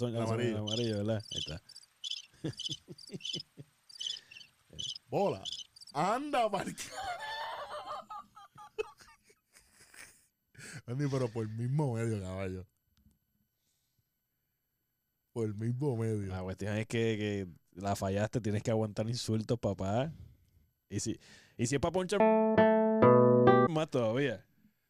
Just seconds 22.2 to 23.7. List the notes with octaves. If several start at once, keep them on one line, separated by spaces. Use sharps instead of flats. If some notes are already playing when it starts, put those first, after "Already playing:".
Already playing: A3
A3
B2
G4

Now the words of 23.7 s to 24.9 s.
más todavía.